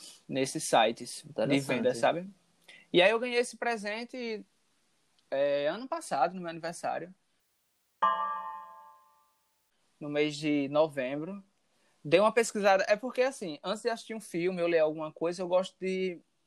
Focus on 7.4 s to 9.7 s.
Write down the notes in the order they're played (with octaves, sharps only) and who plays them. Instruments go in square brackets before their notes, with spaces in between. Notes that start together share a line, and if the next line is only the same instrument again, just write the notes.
[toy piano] D5 E5 A5 C6 D6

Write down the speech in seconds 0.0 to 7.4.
nesses sites de Interessante. venda, sabe? E aí eu ganhei esse presente é, ano passado, no meu aniversário,